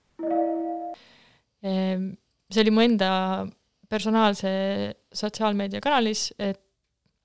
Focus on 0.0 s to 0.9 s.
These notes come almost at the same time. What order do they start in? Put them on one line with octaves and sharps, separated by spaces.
E4 D#5 D5 F5